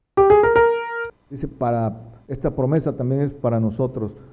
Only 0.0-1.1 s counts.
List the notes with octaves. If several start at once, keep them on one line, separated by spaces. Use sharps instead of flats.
G4
G#4
A#4
A#4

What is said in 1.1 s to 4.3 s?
Dice, para, esta promesa también es para nosotros,